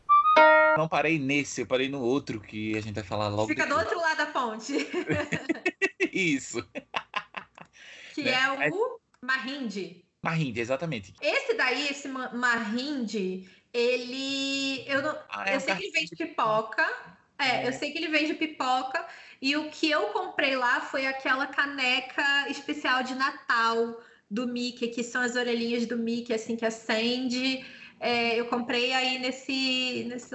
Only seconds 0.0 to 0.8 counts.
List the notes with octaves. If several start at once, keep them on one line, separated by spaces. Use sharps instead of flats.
D6
D#6
D#4 F6